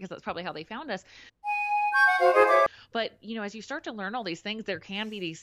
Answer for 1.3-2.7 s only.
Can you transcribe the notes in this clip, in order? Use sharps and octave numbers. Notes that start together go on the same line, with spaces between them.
G#5
C#6 G6
F#5
F#4 C5 F5
E4 G#4 C5 D#5
C#5 E5 D6